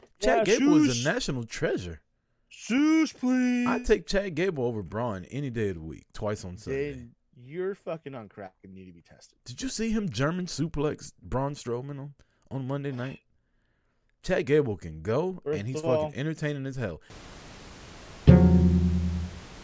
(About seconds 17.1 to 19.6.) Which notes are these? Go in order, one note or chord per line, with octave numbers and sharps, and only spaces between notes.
E2 C#3 F3 F#3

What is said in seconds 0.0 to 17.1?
Chad Gable is a national treasure. Shush, please. I take Chad Gable over Braun any day of the week, twice on Sunday. Then you're fucking on crack and need to be tested. Did you see him German suplex Braun Strowman on, on Monday night? Chad Gable can go, First and he's fucking all- entertaining as hell.